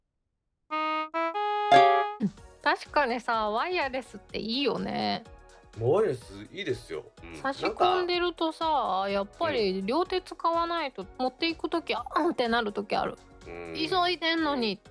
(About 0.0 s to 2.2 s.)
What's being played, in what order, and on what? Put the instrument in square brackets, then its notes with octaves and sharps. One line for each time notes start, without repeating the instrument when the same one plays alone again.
[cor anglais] D#4
E4
G#4
[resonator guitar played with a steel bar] G4 C#5 F5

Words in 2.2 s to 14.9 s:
確かにさワイヤレスっていいよね。ワイヤレスいいですよ、うん。差し込んでるとさやっぱり両手使わないと持っていく時あんってなる時ある、うん。急いでんのに。